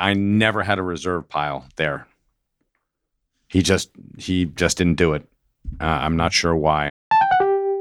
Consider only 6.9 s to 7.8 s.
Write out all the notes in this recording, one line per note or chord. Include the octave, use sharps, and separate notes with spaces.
A5
G5
F#5
G4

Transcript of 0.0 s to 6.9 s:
I never had a reserve pile there. He just he just didn't do it. Uh, I'm not sure why.